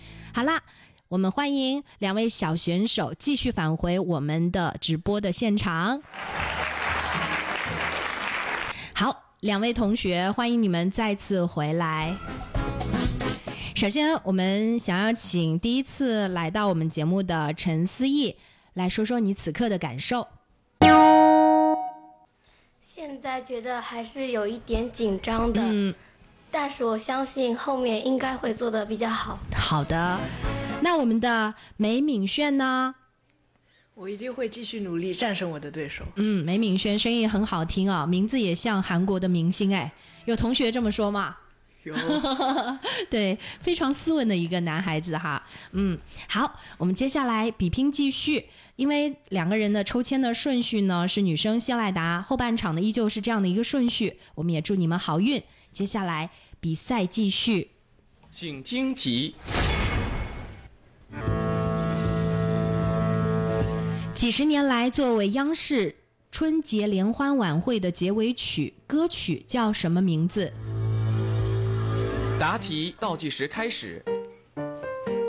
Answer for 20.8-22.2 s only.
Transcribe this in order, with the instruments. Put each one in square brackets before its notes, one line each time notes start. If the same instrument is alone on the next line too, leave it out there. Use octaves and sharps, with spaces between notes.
[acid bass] D#4 [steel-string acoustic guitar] F#5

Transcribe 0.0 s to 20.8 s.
好啦，我们欢迎两位小选手继续返回我们的直播的现场。好，两位同学，欢迎你们再次回来。首先，我们想要请第一次来到我们节目的陈思义来说说你此刻的感受。